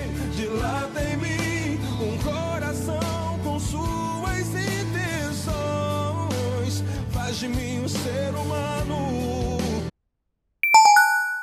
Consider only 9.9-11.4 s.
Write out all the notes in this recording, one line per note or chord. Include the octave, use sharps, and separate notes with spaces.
D7
A5
G#5
F#6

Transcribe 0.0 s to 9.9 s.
dilata em mim um coração com suas intenções. Faz de mim um ser humano